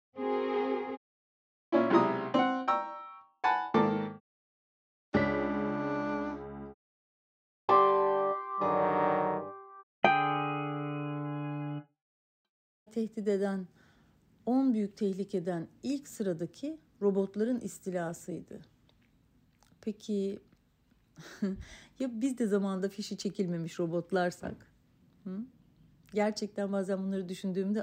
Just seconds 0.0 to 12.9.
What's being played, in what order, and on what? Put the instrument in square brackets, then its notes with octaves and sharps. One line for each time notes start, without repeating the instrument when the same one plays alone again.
[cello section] C4 F#4 G#4 A#4
[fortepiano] A#2 C#4 E4
B1 C3 G#3 E4 A#5 D#6
C4 F#5
G5 A#5 C#6 E6
F#5 G#5 A5 B5
G#2 D#3 A#3 A4 A5 D6
[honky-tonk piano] C#2 C#5 B6 [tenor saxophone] D4
[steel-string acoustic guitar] D3 G3 A5 [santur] G4 C6
[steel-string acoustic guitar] G2 G#4 D5 [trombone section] D3 D#3 F#3
[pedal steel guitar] D3 G#4 [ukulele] G5